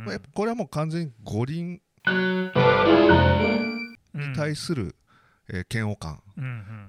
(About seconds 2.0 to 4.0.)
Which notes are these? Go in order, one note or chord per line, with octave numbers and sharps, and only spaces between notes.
F#3 F#6
G1 F3 A4 B4 C5 D6
G#3 D4 E4 F4 G#4 D5
C2 F2 F3 A#5 F#6
A3 A#3 D7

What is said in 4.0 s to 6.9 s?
に対する、えー嫌悪感うんうん。